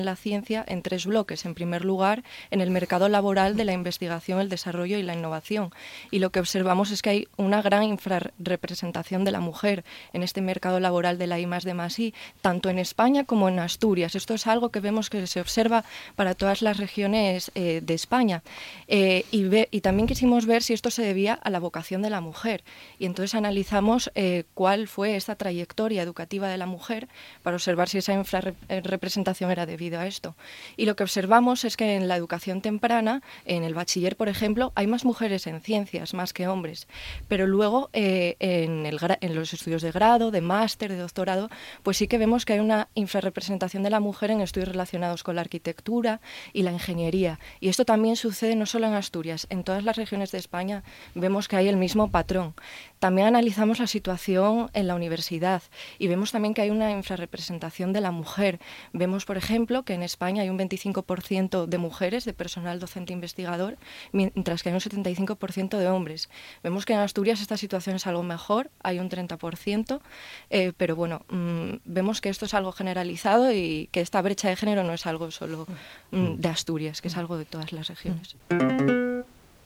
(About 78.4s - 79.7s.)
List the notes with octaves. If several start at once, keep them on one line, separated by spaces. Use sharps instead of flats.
F3
C3
C4
C#3
B3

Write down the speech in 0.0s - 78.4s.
en la ciencia en tres bloques. En primer lugar, en el mercado laboral de la investigación, el desarrollo y la innovación. Y lo que observamos es que hay una gran infrarrepresentación de la mujer en este mercado laboral de la I más de más I, tanto en España como en Asturias. Esto es algo que vemos que se observa para todas las regiones eh, de España. Eh, y y, también quisimos ver si esto se debía a la vocación de la mujer. Y entonces analizamos eh, cuál fue esta trayectoria educativa de la mujer para observar si esa infrarrepresentación era debido a esto. Y lo que observamos es que en la educación temprana, en el bachiller, por ejemplo, hay más mujeres en ciencias, más que hombres. Pero luego eh, en, el, en los estudios de grado, de máster, de doctorado, pues sí que vemos que hay una infrarrepresentación de la mujer en estudios relacionados con la arquitectura y la ingeniería. Y esto también sucede no solo en Asturias, en todas las regiones de España vemos que hay el mismo patrón. También analizamos la situación en la universidad y vemos también que hay una infrarrepresentación de la mujer. Vemos, por ejemplo, que en España hay un 25% de mujeres, de personal docente investigador, mientras que hay un 75% de hombres. Vemos que en Asturias esta situación es algo mejor, hay un 30%, eh, pero bueno, mm, vemos que esto es algo generalizado y que esta brecha de género no es algo solo mm, de Asturias, que es algo de todas las regiones.